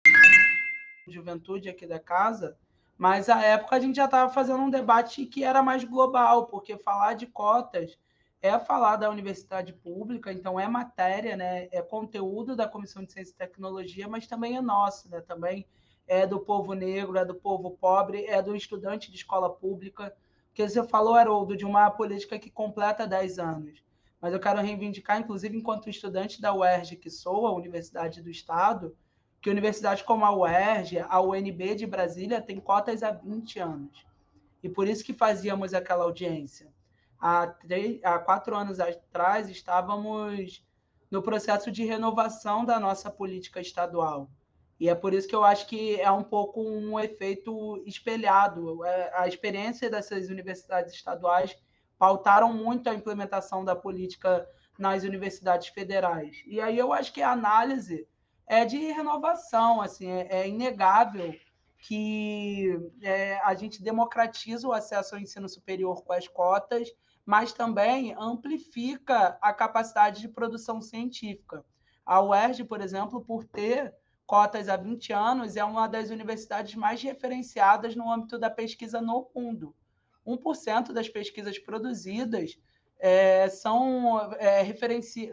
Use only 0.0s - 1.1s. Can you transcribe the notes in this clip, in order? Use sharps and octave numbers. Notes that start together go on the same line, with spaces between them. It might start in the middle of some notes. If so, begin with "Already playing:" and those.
C7
G#6
E7
C7